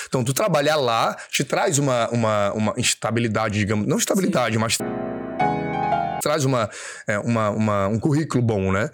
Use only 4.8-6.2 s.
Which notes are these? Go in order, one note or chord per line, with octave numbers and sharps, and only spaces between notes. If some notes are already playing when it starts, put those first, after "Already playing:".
Already playing: C2 A#2 F3 G#3 C4 F#5
E2 C#3 E3 G#3 F#5 G#5
G5
G#5
F5 G5